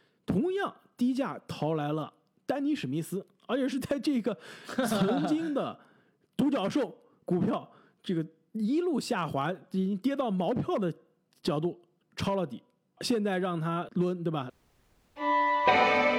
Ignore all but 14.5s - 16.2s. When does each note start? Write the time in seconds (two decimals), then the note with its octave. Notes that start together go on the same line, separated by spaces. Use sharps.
15.17 D4 B5
15.68 B3 A4 C5 D5 D#5 F#5